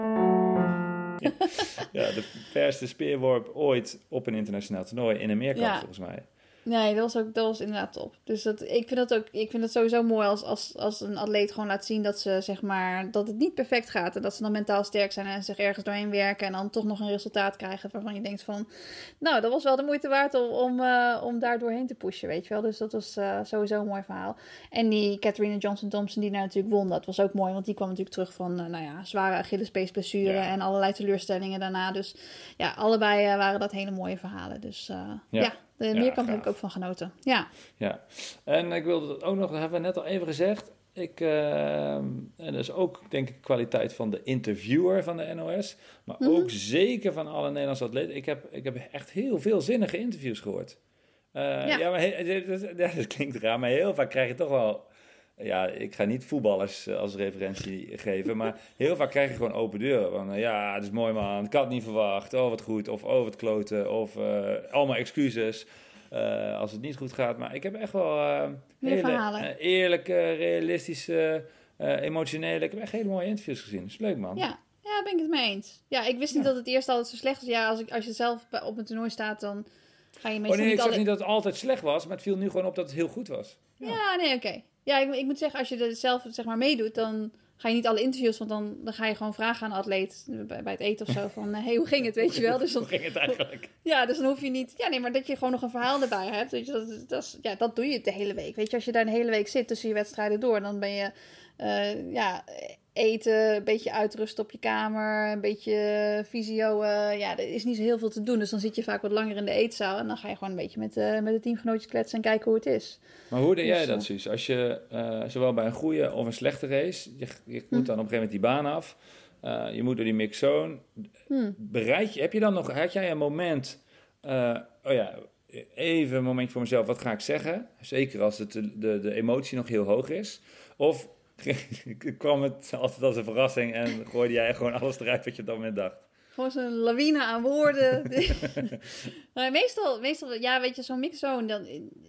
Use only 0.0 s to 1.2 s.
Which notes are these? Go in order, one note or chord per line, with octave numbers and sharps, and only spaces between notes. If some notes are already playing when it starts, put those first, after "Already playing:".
Already playing: A3
F#3
F3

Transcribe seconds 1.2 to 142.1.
ja, de verste speerworp ooit op een internationaal toernooi. In een meerkamp, Ja. volgens mij. Nee, dat was, ook, dat was inderdaad top. Dus dat, ik vind dat ook ik vind het sowieso mooi als, als, als een atleet gewoon laat zien dat ze zeg maar dat het niet perfect gaat. En dat ze dan mentaal sterk zijn en zich ergens doorheen werken. En dan toch nog een resultaat krijgen waarvan je denkt van. Nou, dat was wel de moeite waard om, om, eh, om daar doorheen te pushen, weet je wel. Dus dat was eh, sowieso een mooi verhaal. En die Catherine Johnson Thompson die daar natuurlijk won, dat was ook mooi. Want die kwam natuurlijk terug van eh, nou ja, zware Achillespeesblessure Ja. en allerlei teleurstellingen daarna. Dus ja, allebei waren dat hele mooie verhalen. Dus Ja. ja. De Ja, meerkant heb ik ook van genoten. Ja. Ja. En ik wilde dat ook nog, dat hebben we net al even gezegd. Ik, eh, en dat is ook, denk ik, kwaliteit van de interviewer van de NOS. Maar Mhm. ook zeker van alle Nederlandse atleten. Ik heb, ik heb echt heel veel zinnige interviews gehoord. Eh, ja. Ja. maar he- dat, dat klinkt raar, maar heel vaak krijg je toch wel... Ja, ik ga niet voetballers eh, als referentie geven, maar heel vaak krijg je gewoon open deuren. Van, eh, ja, het is mooi man, ik had het niet verwacht. Oh, wat goed. Of oh, wat kloten. Of eh, allemaal excuses als het niet goed gaat. Maar ik heb echt wel Meer hele eerlijke, realistische, emotionele... Ik heb echt hele mooie interviews gezien. is leuk, man. Ja. ja, ben ik het mee eens. Ja, ik wist niet dat het eerst altijd zo slecht was. Ja, als, ik, als je zelf op een toernooi staat, dan ga je Oh meestal nee, ik niet zeg alle... niet dat het altijd slecht was, maar het viel nu gewoon op dat het heel goed was. Ja, nee, oké. Ja, ik, ik moet zeggen, als je er zelf zeg maar meedoet, dan ga je niet alle interviews, want dan, dan ga je gewoon vragen aan de atleet bij, bij het eten of zo van, hé, hey, hoe ging het, weet je wel? Dus dan, Hoe ging het eigenlijk? ja, dus dan hoef je niet, ja, nee, maar dat je gewoon nog een verhaal erbij hebt, weet je, dat, dat, is, ja, dat doe je de hele week. Weet je, als je daar een hele week zit tussen je wedstrijden door, dan ben je, uh, ja, eten, een beetje uitrusten op je kamer, een beetje visio. Uh, ja, er is niet zo heel veel te doen. Dus dan zit je vaak wat langer in de eetzaal. En dan ga je gewoon een beetje met, uh, met de teamgenootjes kletsen en kijken hoe het is. Maar hoe deed dus, jij dat, Suus? Als je uh, zowel bij een goede of een slechte race, je, je moet hm. dan op een gegeven moment die baan af. je moet door die mixzone. Hm. Bereid je, heb je dan nog, had jij een moment, oh ja, even een momentje voor mezelf, wat ga ik zeggen? Zeker als het de, de, de emotie nog heel hoog is. Of kwam het altijd als een verrassing en gooide jij gewoon alles eruit wat je op dat moment dacht? Gewoon zo'n lawine aan woorden. maar meestal, meestal, ja, weet je, zo'n mixzone, dan,